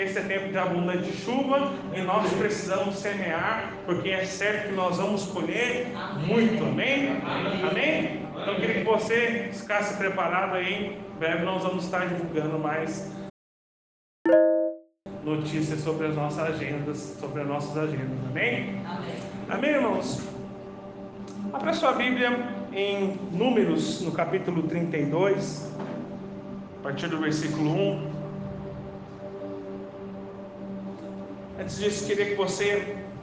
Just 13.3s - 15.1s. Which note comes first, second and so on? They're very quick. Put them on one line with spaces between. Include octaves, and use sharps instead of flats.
E4 C5 D#5